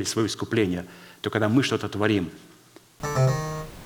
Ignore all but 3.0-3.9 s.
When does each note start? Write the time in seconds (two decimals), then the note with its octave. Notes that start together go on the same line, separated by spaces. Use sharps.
3.04 D3
3.15 C3
3.27 D#3